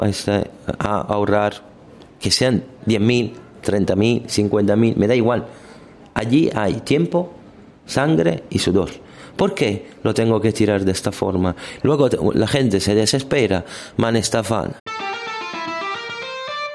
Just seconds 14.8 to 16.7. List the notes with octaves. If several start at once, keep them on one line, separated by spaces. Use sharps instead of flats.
A4
G4
A#4
A4
F4
E4
E4
G4
A#4
A#4
C5
D5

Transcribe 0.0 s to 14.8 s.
a, este, a ahorrar? Que sean 10.000, 30.000, 50.000, me da igual. Allí hay tiempo, sangre y sudor. ¿Por qué lo tengo que tirar de esta forma? Luego la gente se desespera, me han estafado.